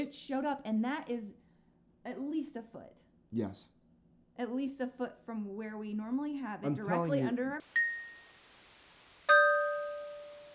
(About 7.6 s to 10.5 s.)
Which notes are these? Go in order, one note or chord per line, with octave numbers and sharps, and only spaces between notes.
A#6
D5 D#6 G6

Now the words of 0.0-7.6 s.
It showed up, and that is at least a foot. yes. at least a foot from where we normally have it I'm directly you- under our